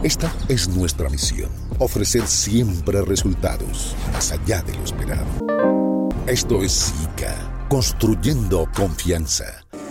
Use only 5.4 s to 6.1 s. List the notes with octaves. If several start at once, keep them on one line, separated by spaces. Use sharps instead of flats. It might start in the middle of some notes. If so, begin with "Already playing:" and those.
Already playing: A3 D4 A#4
D5
G3 C4 D#4 C5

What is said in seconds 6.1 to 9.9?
Esto es SICA construyendo confianza.